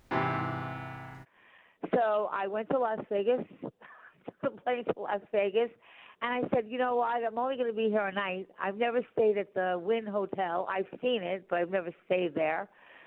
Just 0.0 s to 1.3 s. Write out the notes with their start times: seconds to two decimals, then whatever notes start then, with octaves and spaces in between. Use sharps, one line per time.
0.11 G#2 C3 E3 G4